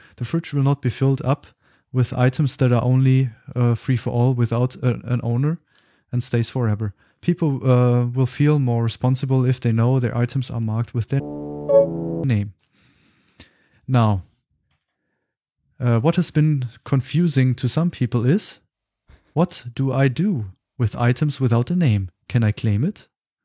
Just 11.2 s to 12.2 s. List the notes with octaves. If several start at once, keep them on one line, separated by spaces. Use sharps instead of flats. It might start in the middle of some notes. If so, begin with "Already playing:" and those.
Already playing: D2 D3
E2 C#3 E3 A4 C#5